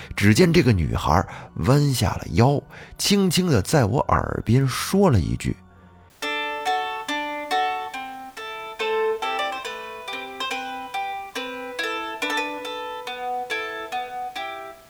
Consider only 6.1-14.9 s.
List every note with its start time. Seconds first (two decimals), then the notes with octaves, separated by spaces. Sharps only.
6.22 D4 A4
6.66 F#4 A4
7.08 D4
7.51 F#4 A4
7.94 C4
8.37 E4 A4
8.79 A3 A4 C5
9.22 C4 E4 G4 A4
9.39 D5
9.52 C5
9.65 A3 B4
10.08 G4
10.13 C4
10.40 C5
10.51 C4 B4
10.94 G4
11.35 C4 B4
11.79 E4 A4
12.22 D4 B4
12.30 A4
12.37 B4
12.65 A4
13.07 B3
13.50 E4 A4
13.92 B3
14.36 E4 G4